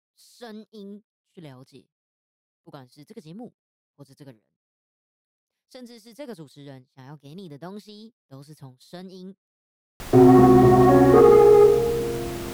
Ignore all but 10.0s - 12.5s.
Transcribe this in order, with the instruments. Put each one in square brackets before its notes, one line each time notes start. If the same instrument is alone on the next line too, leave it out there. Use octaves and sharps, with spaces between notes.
[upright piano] C3 [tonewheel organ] F#4
[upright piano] C#2
C3
C#4
[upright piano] A#3 [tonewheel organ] G#4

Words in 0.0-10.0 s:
声音去了解。不管是这个节目，或者这个人，甚至是这个主持人想要给你的东西，都是从声音，